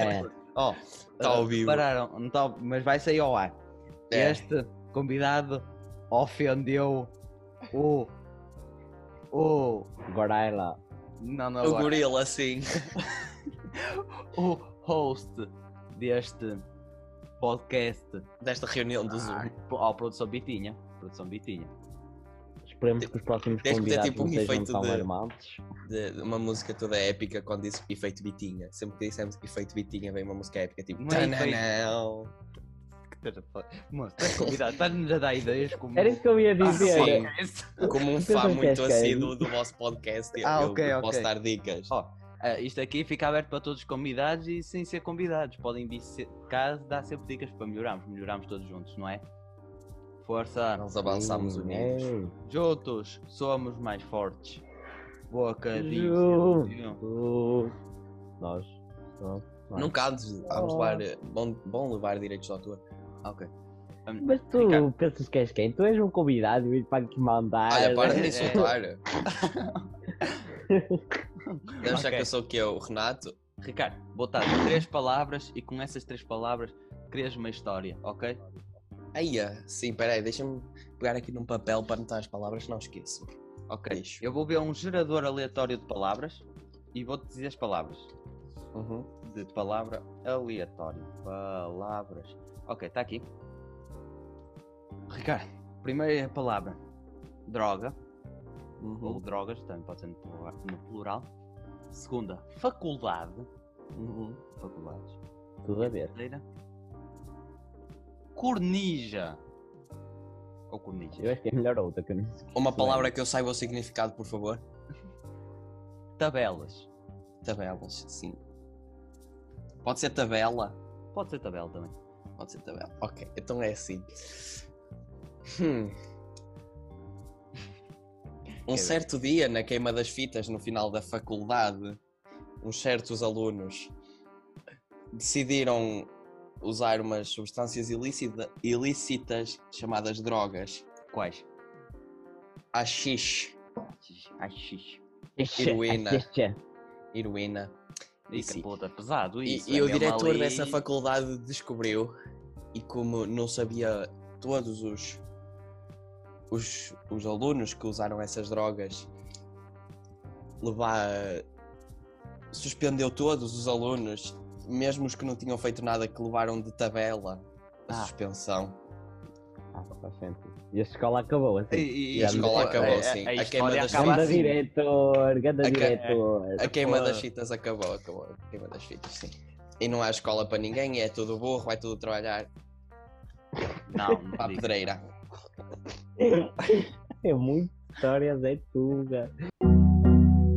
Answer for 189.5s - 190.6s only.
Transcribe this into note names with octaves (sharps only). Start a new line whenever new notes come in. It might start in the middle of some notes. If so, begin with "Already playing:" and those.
E2 D#3 F#3 B3 F#4
E2 D#3 F#3 B3 F#4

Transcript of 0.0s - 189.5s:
É. Ó, Tá ao vivo. Pararam, não tá, mas vai sair ao ar. É. Este convidado ofendeu o. O. Gorila. Não, não, O agora. gorila, sim. o host deste podcast. Desta reunião do Zoom. Ó, produção Bitinha. Produção Bitinha. Esperemos que os próximos ter, convidados tipo, um não sejam efeito tão de- armados. De, de uma música toda épica quando disse efeito Bitinha. Sempre que dissemos efeito Bitinha vem uma música épica tipo. Não é "Tananão". Moço, és convidado, estás-nos a dar ideias como. Era isso que eu ia dizer. sim. Como um fã muito assíduo do vosso podcast, eu, Ah, eu ok, posso dar dicas. Ó, Ah, isto aqui fica aberto para todos os convidados e sem ser convidados. Podem vir se- caso dá sempre dicas para melhorarmos. Melhoramos todos juntos, não é? Força! Nós avançamos Sim, unidos. ei. Juntos somos mais fortes. Bocadinho. Juntos. Nós. nós, nós. Nunca antes vamos levar. eh, Bom, bom levar direitos de autor. Ok. Um, Mas tu Ricardo. pensas que és quem? Tu és um convidado e para aqui mandar. Olha, para de é. insultar. Deve achar Ok. que eu sou o que? O Renato? Ricardo, vou dar três palavras e com essas três palavras crias uma história, ok? Aia, sim, peraí, deixa-me pegar aqui num papel para anotar as palavras, não esqueço. Ok. Eu vou ver um gerador aleatório de palavras e vou-te dizer as palavras. Uhum. De palavra aleatório. Palavras. Ok, está aqui. Ricardo, primeira palavra. Droga. Ou Uhum. drogas, também pode ser no plural. no plural. Segunda, faculdade. Uhum. Faculdades. Tudo a ver. Terceira, cornija. Ou cornija. Eu acho que é melhor outra que eu não sei. Uma palavra que eu saiba o significado, por favor. Tabelas. Tabelas, sim. Pode ser tabela. Pode ser tabela também. Pode ser tabela. Ok, então é assim. Hum. Um certo dia, na queima das fitas, no final da faculdade, uns certos alunos decidiram usar umas substâncias ilícita- ilícitas chamadas drogas. Quais? Haxixe, Ai, xixi. Heroína. Heroína. heroína. E, Isso, puta, pesado E, isso. e é o mesmo diretor ali- dessa faculdade descobriu e como não sabia todos os, os, os alunos que usaram essas drogas levar suspendeu todos os alunos, mesmo os que não tinham feito nada que levaram de tabela a Ah. suspensão. Ah, faz sentido. E a escola acabou assim. E, E a escola depois- acabou, a- sim. A, A história queima das acaba Ganda assim. diretor, ganda A diretor. A queima Pô. das fitas acabou, acabou. A queima das fitas, sim. E não há escola para ninguém, é tudo burro, vai tudo trabalhar Não, não para a pedreira. É muito histórias, é tuga.